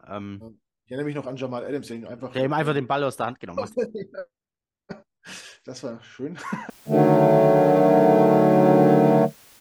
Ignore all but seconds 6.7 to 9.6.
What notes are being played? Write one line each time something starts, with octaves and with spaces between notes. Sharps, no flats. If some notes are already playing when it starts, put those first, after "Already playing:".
D3 D#3 F#3 A3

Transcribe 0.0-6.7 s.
Ähm, ich erinnere mich noch an Jamal Adams, der ihn einfach. Der ihm einfach den Ball aus der Hand genommen hat. das war schön.